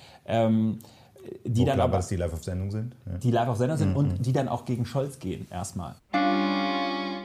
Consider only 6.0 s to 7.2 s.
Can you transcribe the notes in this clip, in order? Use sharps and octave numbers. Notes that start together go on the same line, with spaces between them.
G3 C#4 D4 F4 F5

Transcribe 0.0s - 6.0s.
Ähm, die Wo dann klar aber dass die live auf Sendung sind. Ja. die live auf Sendung Mhm. sind und die dann auch gegen Scholz gehen erstmal.